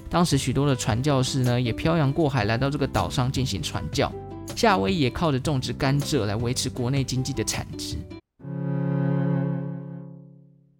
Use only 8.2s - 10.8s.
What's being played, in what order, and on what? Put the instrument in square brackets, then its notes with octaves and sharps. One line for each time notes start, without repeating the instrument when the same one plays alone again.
[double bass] C#3 F3